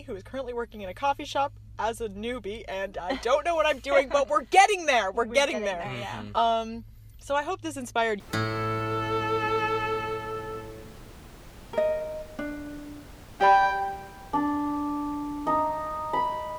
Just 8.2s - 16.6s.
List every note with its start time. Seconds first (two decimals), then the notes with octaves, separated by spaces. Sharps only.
8.33 A2 E4 A4
11.73 A#4 D#5
12.39 D4
13.40 G4 D5 G5 B5
14.33 D4
15.47 D#4
16.13 B5